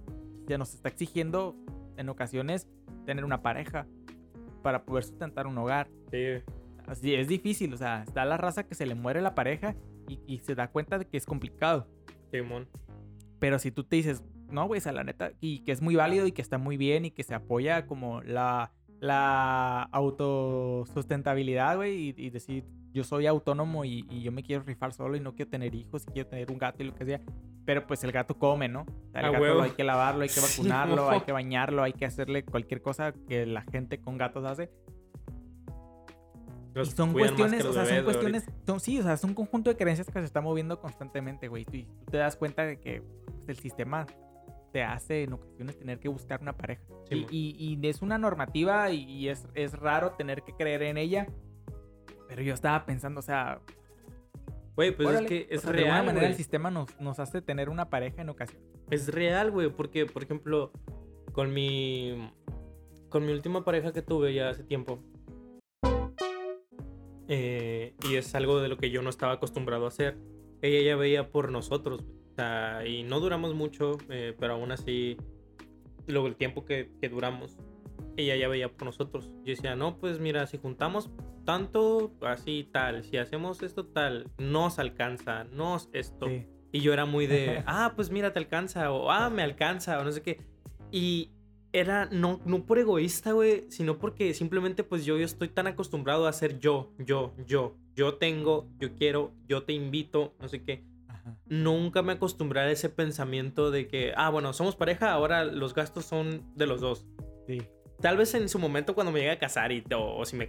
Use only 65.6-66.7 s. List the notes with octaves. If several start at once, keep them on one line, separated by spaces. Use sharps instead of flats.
C2 A2 C4 B4
F#4 D#5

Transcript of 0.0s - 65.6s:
se nos está exigiendo en ocasiones tener una pareja para poder sustentar un hogar. Sí. Así es difícil, o sea, está la raza que se le muere la pareja y, y se da cuenta de que es complicado. Simón. Pero si tú te dices, no, güey, o sea, la neta, y que es muy válido y que está muy bien y que se apoya como la, la autosustentabilidad, güey, y, y decir, yo soy autónomo y, y yo me quiero rifar solo y no quiero tener hijos y quiero tener un gato y lo que sea. Pero pues el gato come, ¿no? O sea, el gato huevo. hay que lavarlo, hay que vacunarlo, Simón. hay que bañarlo, hay que hacerle cualquier cosa que la gente con gatos hace. Los y son cuestiones, o sea, son bebés, güey, cuestiones, son, sí, o sea, es un conjunto de creencias que se está moviendo constantemente, güey. Y tú te das cuenta de que pues, el sistema te hace en ocasiones tener que buscar una pareja. Sí, y, y- y es una normativa y, y es, es raro tener que creer en ella. Pero yo estaba pensando, o sea, Güey, pues órale, es que es o sea, de alguna real, manera güey. el sistema nos, nos hace tener una pareja en ocasiones. Es real, güey, porque, por ejemplo, con mi. Con mi última pareja que tuve ya hace tiempo.